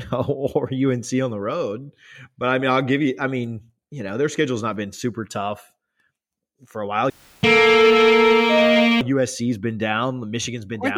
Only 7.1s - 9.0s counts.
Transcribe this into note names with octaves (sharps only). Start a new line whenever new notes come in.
A#3 A4
D#5